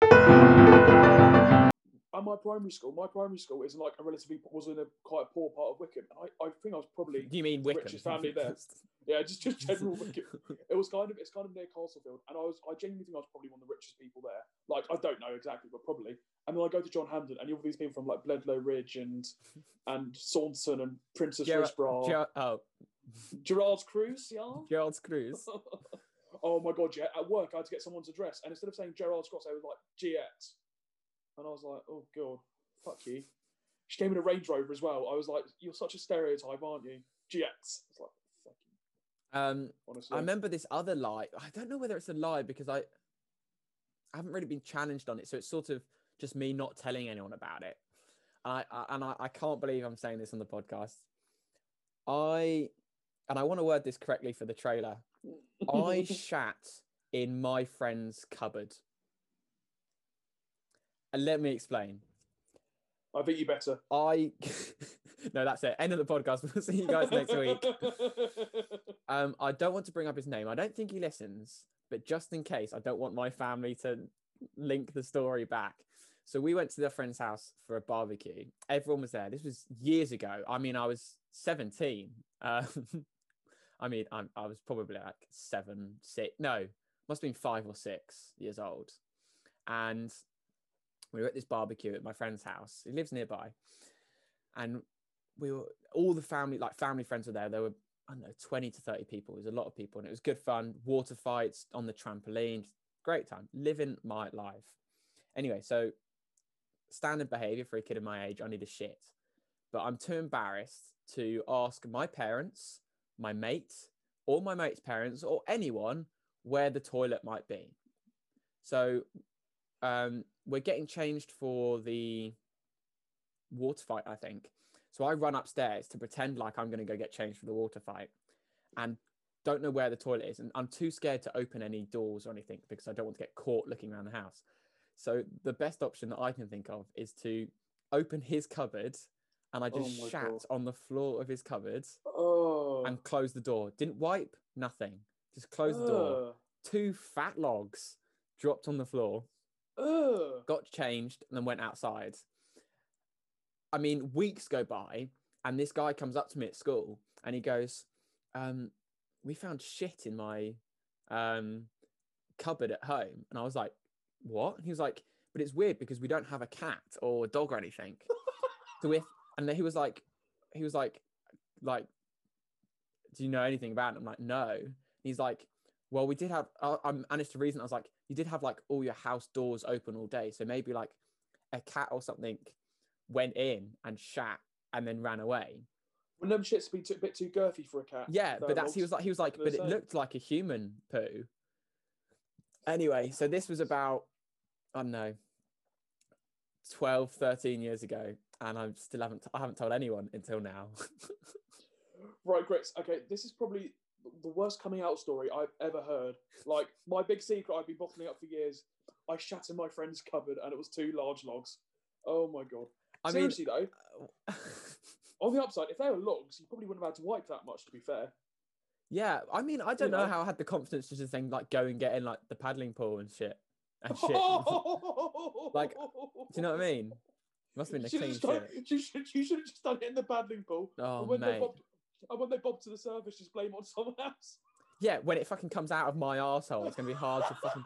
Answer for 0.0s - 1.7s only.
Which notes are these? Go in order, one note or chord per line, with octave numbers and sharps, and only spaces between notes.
A4
F1 B4
E2 C3 F3
F1
E2 C3 F3
A4
F1 B4
F2 C3 B4
F1 D5
F2 C3
G1 D5
C3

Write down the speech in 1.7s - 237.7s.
At my primary school, my primary school is like a relatively was in a quite a poor part of Wycombe. And I, I think I was probably Do you mean Wycombe? richest family there. yeah, just just general Wycombe. It was kind of it's kind of near Castlefield, and I was I genuinely think I was probably one of the richest people there. Like I don't know exactly, but probably. And then I go to John Hampden, and you have all these people from like Bledlow Ridge and and Saunderton and Princes Gerard- Risborough, Ger- oh, Gerrards Cross, yeah. Gerald's Cruise. oh my god, yeah. At work, I had to get someone's address, and instead of saying Gerrards Cross, they was like GX, and I was like, oh god, fuck you. She came in a Range Rover as well. I was like, you're such a stereotype, aren't you? GX. I was like, fuck you, Um, honestly. I remember this other lie. I don't know whether it's a lie because I, I haven't really been challenged on it, so it's sort of just me not telling anyone about it. I, I and I, I can't believe I'm saying this on the podcast. I and I want to word this correctly for the trailer. I shat in my friend's cupboard. And let me explain. I think you better. I no, that's it. End of the podcast. We'll see you guys next week. Um, I don't want to bring up his name. I don't think he listens, but just in case, I don't want my family to link the story back. So we went to their friend's house for a barbecue. Everyone was there. This was years ago. I mean, I was 17. Um, I mean, I'm, I was probably like seven, six, no, must have been five or six years old. And we were at this barbecue at my friend's house. He lives nearby. And we were all the family, like family friends were there. There were, I don't know, 20 to 30 people. It was a lot of people and it was good fun. Water fights on the trampoline. Great time. Living my life. Anyway, so standard behavior for a kid of my age, I need a shit. But I'm too embarrassed to ask my parents, my mate, or my mate's parents, or anyone where the toilet might be. So um, we're getting changed for the water fight, I think. So I run upstairs to pretend like I'm going to go get changed for the water fight and don't know where the toilet is. And I'm too scared to open any doors or anything because I don't want to get caught looking around the house. So the best option that I can think of is to open his cupboard and I just Oh shat God. on the floor of his cupboard Oh. and closed the door. Didn't wipe, nothing. Just closed the door. Two fat logs dropped on the floor. Ugh. got changed, and then went outside. I mean, weeks go by, and this guy comes up to me at school and he goes, um, We found shit in my um, cupboard at home. And I was like, What? And he was like, But it's weird because we don't have a cat or a dog or anything. so if, and then he was like, He was like, like, do you know anything about it? I'm like, no. And he's like, well, we did have, I, I managed to reason. I was like, you did have like all your house doors open all day. So maybe like a cat or something went in and shat and then ran away. Wouldn't them shits be too, a bit too girthy for a cat? Yeah, but that's, he was like, he was like, but it saying. looked like a human poo. Anyway, so this was about, I don't know, 12, 13 years ago. And I still haven't, I haven't told anyone until now. Right, Grits. Okay, this is probably the worst coming out story I've ever heard. Like, my big secret I've been bottling up for years. I shattered my friend's cupboard and it was two large logs. Oh my god. I mean, Seriously though, uh, on the upside, if they were logs, you probably wouldn't have had to wipe that much. To be fair, yeah, I mean, I don't You know know. how I had the confidence to just think like go and get in like the paddling pool and shit and shit. like, Do you know what I mean? Must have been You clean should have just done- you should, you should have just done it in the paddling pool. Oh and when they bob, and when they bob to the surface, just blame on someone else. Yeah, when it fucking comes out of my arsehole, it's gonna be hard to fucking